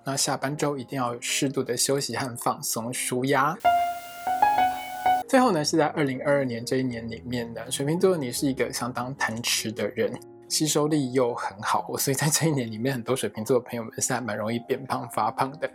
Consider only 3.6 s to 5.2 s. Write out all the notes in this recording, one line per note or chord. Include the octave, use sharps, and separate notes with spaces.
F5
F#5
G#5
F#5
F#5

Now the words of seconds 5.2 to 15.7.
最后呢，是在二零二二年这一年里面呢，水瓶座的你是一个相当贪吃的人。吸收力又很好，所以在这一年里面，很多水瓶座的朋友们是还蛮容易变胖发胖的。